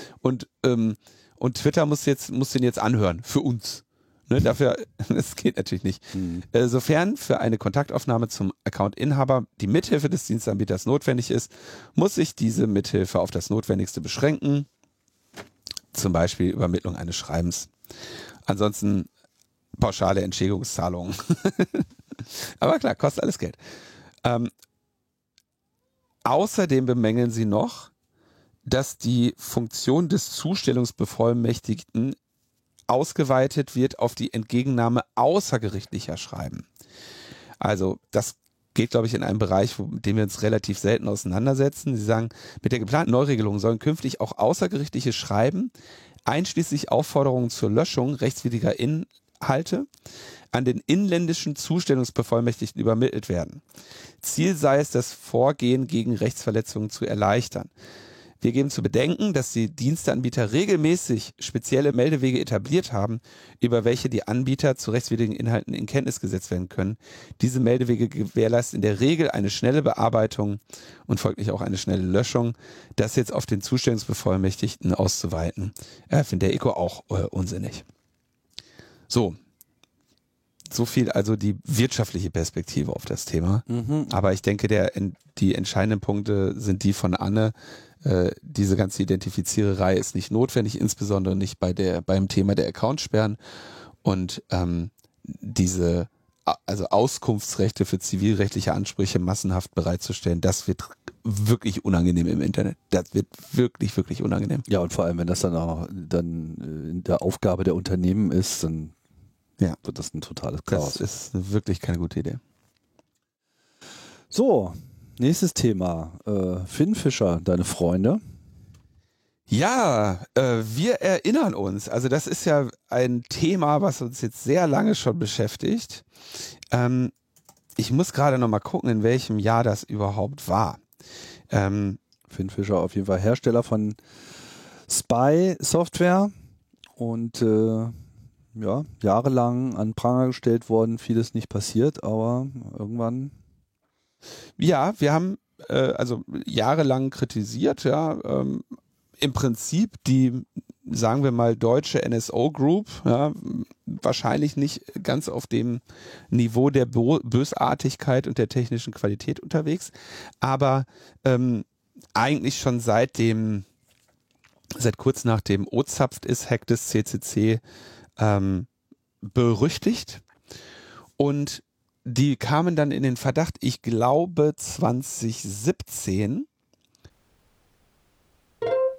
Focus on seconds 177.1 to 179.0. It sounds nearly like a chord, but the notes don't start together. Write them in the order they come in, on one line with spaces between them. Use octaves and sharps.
A#4 F5 C5